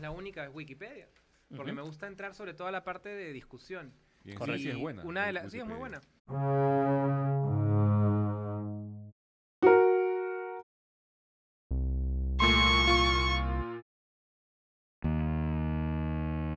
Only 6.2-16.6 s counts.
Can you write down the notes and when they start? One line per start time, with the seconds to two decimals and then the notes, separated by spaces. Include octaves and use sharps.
6.30 C#3
7.44 G#2
9.62 F#4 A#4
11.71 C2
12.40 A#2 A3 C6 C#6
12.87 A#2 F4
15.04 D#2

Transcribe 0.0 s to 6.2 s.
es la única, es Wikipedia. Porque uh -huh. me gusta entrar sobre todo a la parte de discusión. Y en sí es buena. Una de las, sí, es muy buena.